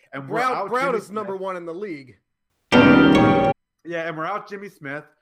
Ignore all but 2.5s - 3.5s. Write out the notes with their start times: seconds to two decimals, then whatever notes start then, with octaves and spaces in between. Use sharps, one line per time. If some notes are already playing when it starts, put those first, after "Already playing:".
2.73 C#2 D#3 G3 B3 D4 G4 F6
3.15 A#1 C#5 G5